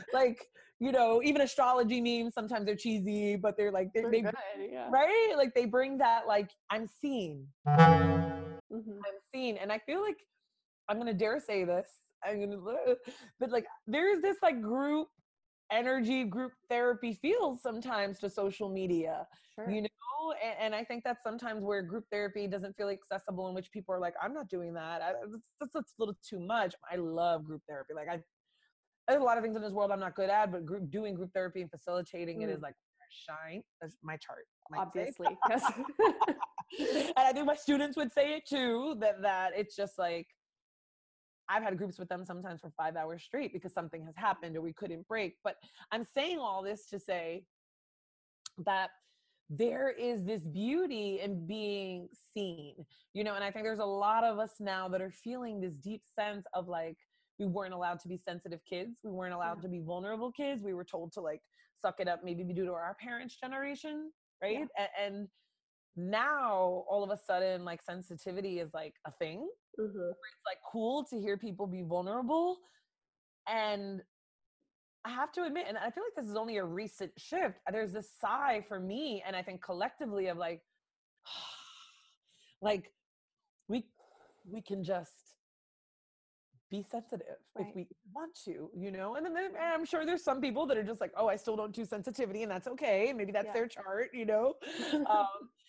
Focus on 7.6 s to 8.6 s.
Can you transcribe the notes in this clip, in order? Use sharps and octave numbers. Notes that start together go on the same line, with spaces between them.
D3
E3
F#2